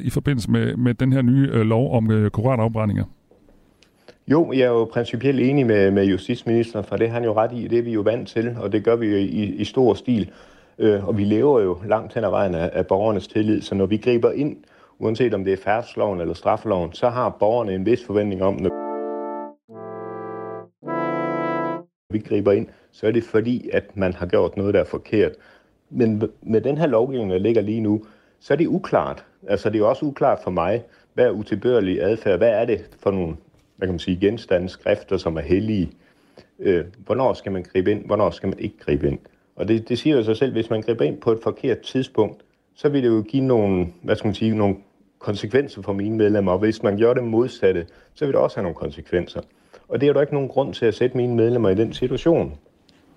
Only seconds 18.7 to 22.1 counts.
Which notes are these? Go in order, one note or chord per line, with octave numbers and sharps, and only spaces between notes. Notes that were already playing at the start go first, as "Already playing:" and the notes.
Already playing: A3 D4 F4 A4
A2 F3 A3 E4 G4
D3 F3 B3 E4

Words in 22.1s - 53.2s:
vi griber ind, så er det fordi, at man har gjort noget, der er forkert. Men med den her lovgivning, der ligger lige nu, så er det uklart. Altså det er også uklart for mig, hvad er utilbørlig adfærd? Hvad er det for nogle hvad kan man sige, genstande, skrifter, som er hellige? Øh, hvornår skal man gribe ind? Hvornår skal man ikke gribe ind? Og det, det siger jo sig selv, hvis man griber ind på et forkert tidspunkt, så vil det jo give nogle, hvad skal man sige, nogle konsekvenser for mine medlemmer, og hvis man gør det modsatte, så vil det også have nogle konsekvenser. Og det er der ikke nogen grund til at sætte mine medlemmer i den situation.